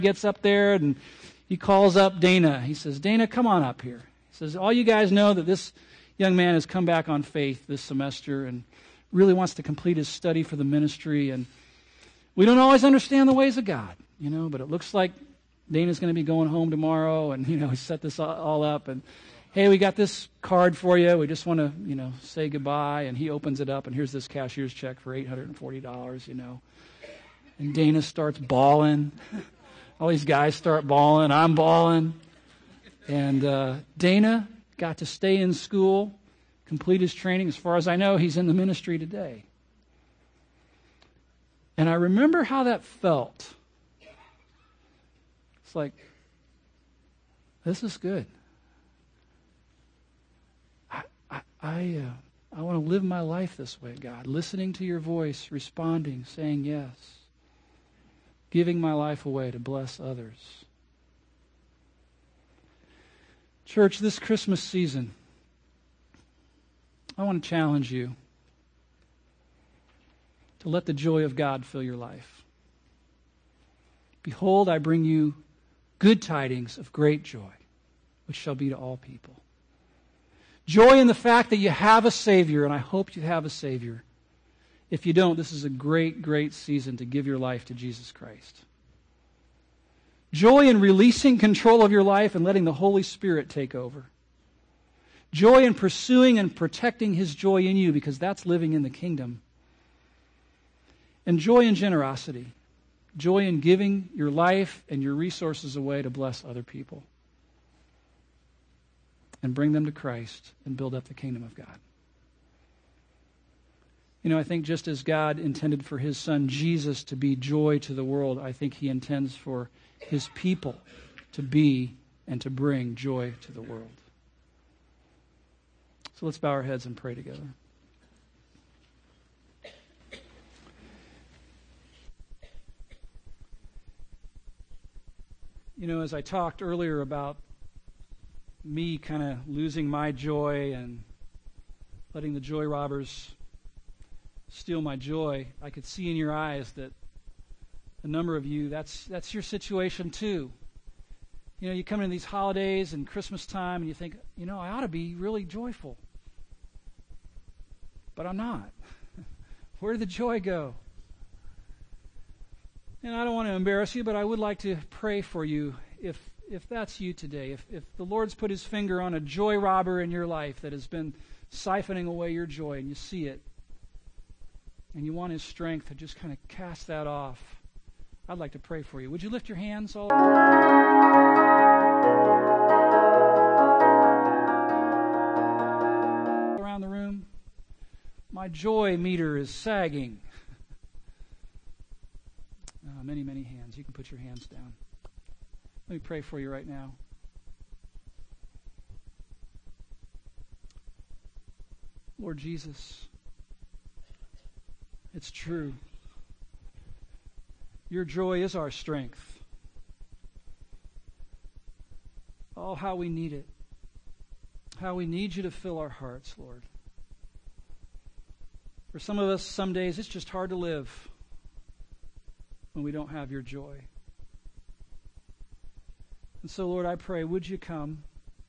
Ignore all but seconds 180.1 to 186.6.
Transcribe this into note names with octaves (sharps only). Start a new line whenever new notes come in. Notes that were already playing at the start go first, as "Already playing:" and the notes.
Already playing: C#3 C#4 D#4 G#4
F#4
G#3
E4
C#3
D#4
D#4
C#3 C#4
G#3
D#4
C#3
G#3 D#4
G#3
G#3
B2
G#3
G#3
G#3 D#4
G#3 E4
B2
G#3 E4
G#3 C#4
B2 D#4
A#3
A#2
A#3
A#3 D#4
A#2
A#3
A#2 D#4
A#3
A#2
A#2
A#2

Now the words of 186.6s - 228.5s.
around the room? My joy meter is sagging. uh, many, many hands. You can put your hands down. Let me pray for you right now. Lord Jesus, it's true. Your joy is our strength. Oh, how we need it how we need you to fill our hearts, Lord. For some of us, some days, it's just hard to live when we don't have your joy. And so, Lord, I pray, would you come